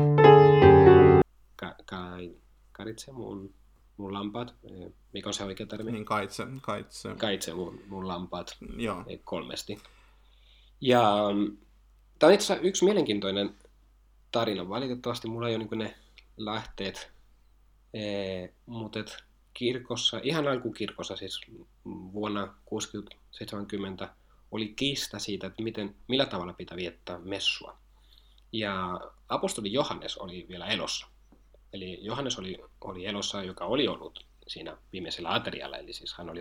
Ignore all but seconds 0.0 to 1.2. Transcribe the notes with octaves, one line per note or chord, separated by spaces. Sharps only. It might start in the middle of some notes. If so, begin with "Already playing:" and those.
Already playing: D3
A4
D3 G#4
F#2 G4
F#4
D3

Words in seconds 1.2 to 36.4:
ka, karitse mun, mun lampaat, eh, mikä on se oikea termi? Niin kaitse, kaitse. Kaitse mun, mun lampaat Joo. eh, kolmesti. Ja mm, tämä on itse asiassa yksi mielenkiintoinen tarina. Valitettavasti mulla ei ole niin ne lähteet, eh, mutta et kirkossa, ihan alkukirkossa siis vuonna 60-70 oli kiista siitä, että miten, millä tavalla pitää viettää messua. Ja apostoli Johannes oli vielä elossa. Eli Johannes oli, oli elossa, joka oli ollut siinä viimeisellä aterialla, eli siis hän oli